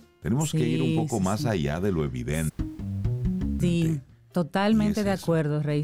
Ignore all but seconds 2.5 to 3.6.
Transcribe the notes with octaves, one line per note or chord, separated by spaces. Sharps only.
D#4
G2
B2
F#3
C#2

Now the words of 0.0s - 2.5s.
Tenemos que ir un poco más allá de lo evidente.